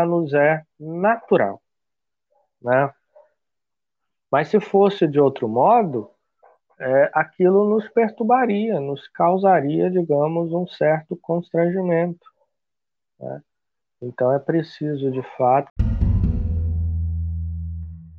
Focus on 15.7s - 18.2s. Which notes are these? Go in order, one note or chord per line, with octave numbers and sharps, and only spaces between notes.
A2
F#2
E2